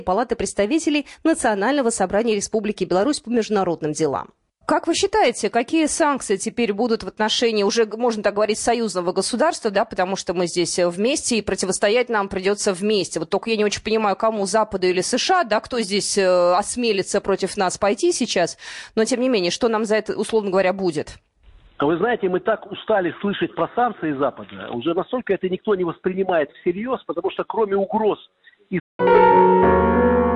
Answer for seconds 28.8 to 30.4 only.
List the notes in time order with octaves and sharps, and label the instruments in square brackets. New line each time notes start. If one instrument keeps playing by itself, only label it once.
[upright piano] F#3 B4
A#4
A4
A#4
F#3
D#2
B3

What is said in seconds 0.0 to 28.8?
Палаты представителей Национального собрания Республики Беларусь по международным делам. Как вы считаете, какие санкции теперь будут в отношении, уже можно так говорить, союзного государства, да, потому что мы здесь вместе, и противостоять нам придется вместе. Вот только я не очень понимаю, кому, Западу или США, да, кто здесь э, осмелится против нас пойти сейчас, но тем не менее, что нам за это, условно говоря, будет? Вы знаете, мы так устали слышать про санкции Запада, уже настолько это никто не воспринимает всерьез, потому что кроме угроз и